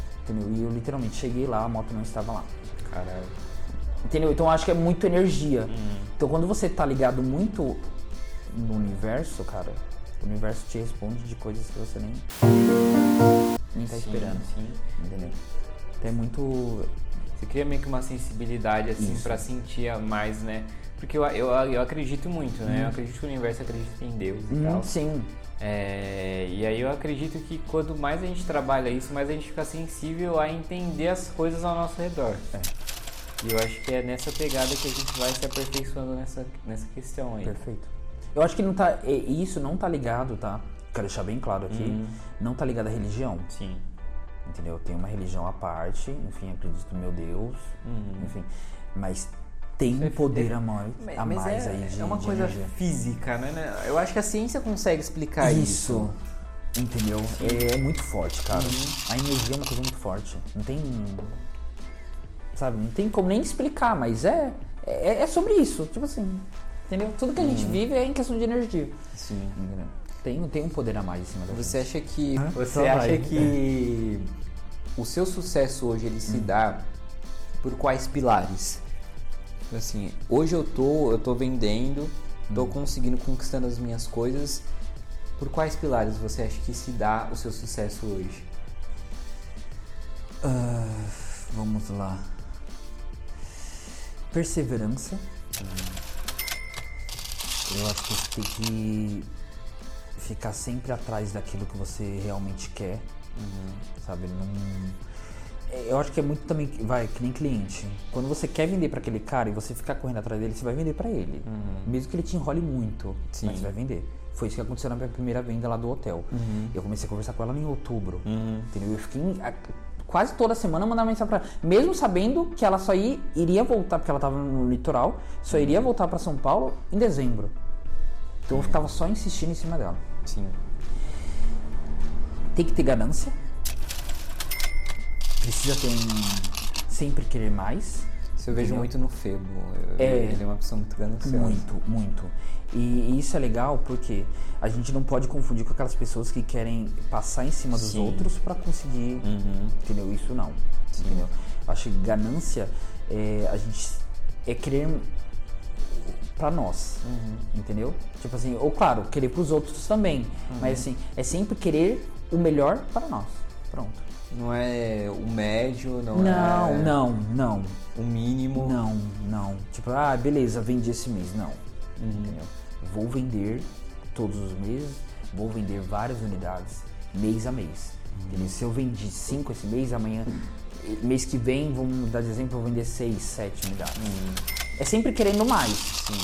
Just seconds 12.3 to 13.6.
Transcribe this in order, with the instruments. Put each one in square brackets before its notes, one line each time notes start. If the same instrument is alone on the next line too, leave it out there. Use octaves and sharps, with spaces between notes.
[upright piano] A#2 [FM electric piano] G3
[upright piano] A#3
D4
[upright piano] A#2 [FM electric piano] F4 A#4